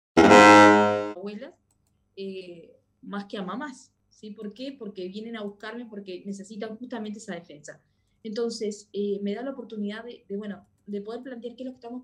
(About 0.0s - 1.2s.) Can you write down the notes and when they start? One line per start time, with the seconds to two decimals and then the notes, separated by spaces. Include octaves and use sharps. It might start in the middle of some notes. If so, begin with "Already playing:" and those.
0.17 E2
0.23 G2
0.28 G#2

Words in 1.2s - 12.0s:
abuelas, más que a mamás, ¿sí? ¿Por qué? Porque vienen a buscarme porque necesitan justamente esa defensa. Entonces, me da la oportunidad de, de, bueno, de poder plantear qué es lo que estamos